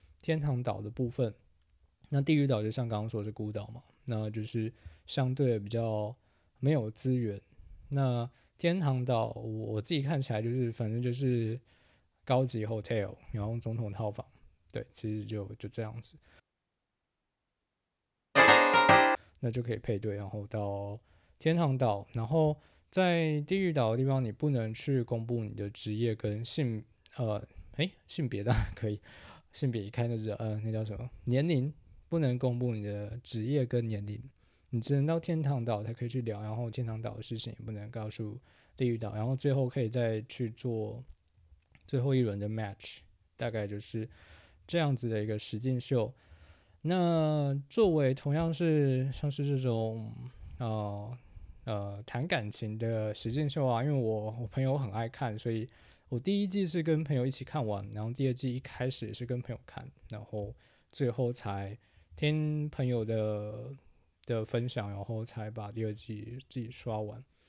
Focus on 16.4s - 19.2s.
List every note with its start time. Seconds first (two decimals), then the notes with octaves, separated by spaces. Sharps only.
18.35 E4 G#4 A4 C5 D5 D#5
18.48 B3 D4 C5 C#5 D#5 A#5
18.73 A#4 A#5
18.89 D4 E4 G4 C5 D5 D#5